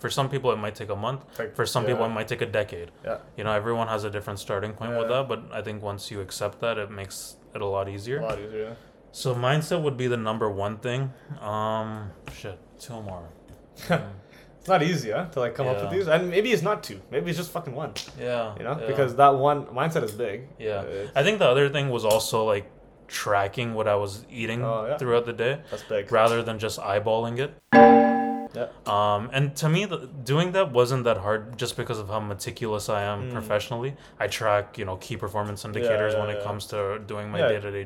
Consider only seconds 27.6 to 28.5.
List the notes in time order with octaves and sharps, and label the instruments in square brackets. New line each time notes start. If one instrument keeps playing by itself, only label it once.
[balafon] A#3 C#4 A#4 D5 G5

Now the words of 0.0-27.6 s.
For some people, it might take a month. Like, For some yeah. people, it might take a decade. Yeah. You know, everyone has a different starting point with Yeah. that, but I think once you accept that, it makes it a lot easier. A lot easier. So mindset would be the number one thing. Um, shit, two more. It's not easy, huh? To like come up with these, and maybe it's not two. Maybe it's just fucking one. yeah, You know, yeah. because that one mindset is big. Yeah. It's- I think the other thing was also like tracking what I was eating Oh, yeah. throughout the day that's big. rather than just eyeballing it.